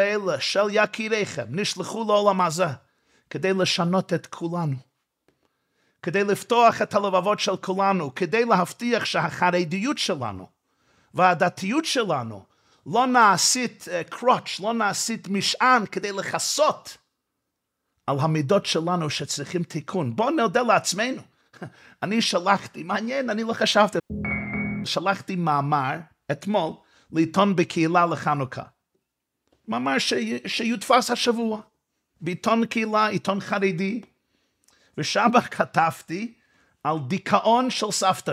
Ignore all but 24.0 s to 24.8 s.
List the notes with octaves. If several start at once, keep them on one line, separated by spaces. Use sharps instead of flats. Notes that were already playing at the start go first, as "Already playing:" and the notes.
E1
C#7
C7
E1 C#7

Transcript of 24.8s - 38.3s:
שלחתי מאמר אתמול לעיתון בקהילה לחנוכה. מאמר ש... שיודפס השבוע, בעיתון קהילה, עיתון חרדי, ושם כתבתי על דיכאון של סבתא